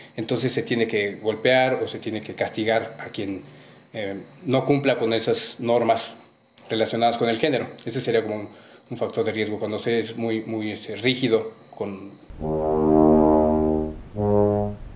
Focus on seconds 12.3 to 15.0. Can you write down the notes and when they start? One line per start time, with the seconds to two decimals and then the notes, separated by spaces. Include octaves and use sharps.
12.40 D#2
14.17 G#2